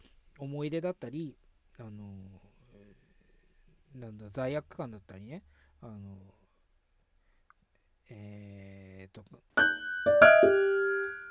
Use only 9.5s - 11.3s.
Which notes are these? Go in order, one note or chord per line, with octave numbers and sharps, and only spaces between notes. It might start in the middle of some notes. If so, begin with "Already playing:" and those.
F#6 G6
D5
D#5 E5 F6 F#6 G#6 D7
G4